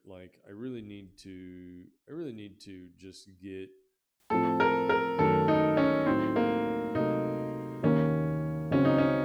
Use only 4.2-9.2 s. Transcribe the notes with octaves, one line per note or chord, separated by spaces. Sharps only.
A2 F3 C4 A4
A#4
A#4
F#2 D#3 A3 A4
D#4
C#4
A2 F#3 A3 C4 D#4
A#3
C3 F#3 A3 D#4
D#2 D#3 A#3 C#4
C#3 F#3 C4 C#4
D#4
C#4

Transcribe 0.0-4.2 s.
Like, I really need to. I really need to just get